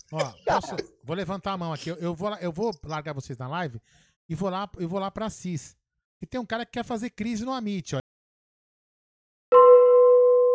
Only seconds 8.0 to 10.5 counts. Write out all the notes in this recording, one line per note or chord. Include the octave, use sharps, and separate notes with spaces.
B4 C6